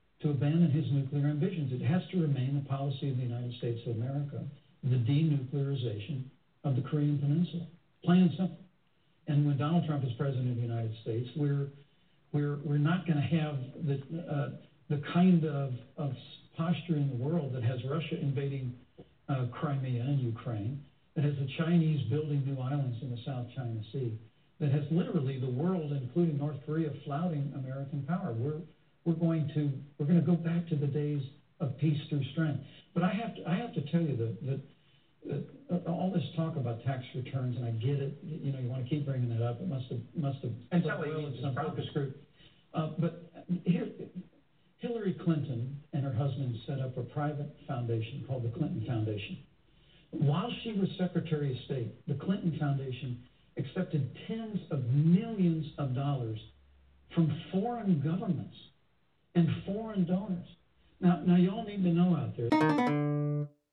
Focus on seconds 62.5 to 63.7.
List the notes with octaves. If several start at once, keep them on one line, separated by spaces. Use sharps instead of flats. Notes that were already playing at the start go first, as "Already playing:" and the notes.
D#4
D#3
D4
B3
D3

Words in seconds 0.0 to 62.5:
to abandon his nuclear ambitions. It has to remain the policy of the United States of America, the denuclearization of the Korean Peninsula. Plain and simple. And when Donald Trump is president of the United States, we're we're we're not going to have the uh, the kind of, of posture in the world that has Russia invading uh, Crimea and Ukraine, that has the Chinese building new islands in the South China Sea, that has literally the world, including North Korea, flouting American power. We're we're going to we're going to go back to the days of peace through strength. But I have to I have to tell you that that. Uh, all this talk about tax returns, and I get it. You know, you want to keep bringing that up. It must have must have and so well some focus group. Uh, but here, Hillary Clinton and her husband set up a private foundation called the Clinton Foundation. While she was Secretary of State, the Clinton Foundation accepted tens of millions of dollars from foreign governments and foreign donors. Now, now you all need to know out there.